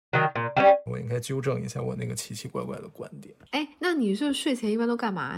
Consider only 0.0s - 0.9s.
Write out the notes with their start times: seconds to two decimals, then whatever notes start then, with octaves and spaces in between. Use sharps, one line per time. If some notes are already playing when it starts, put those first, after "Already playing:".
0.13 D#3 F#3
0.35 A#2
0.57 G3 A#3 C#4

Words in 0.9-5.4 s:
我应该纠正一下我那个奇奇怪怪的观点。哎，那你是睡前一般都干嘛？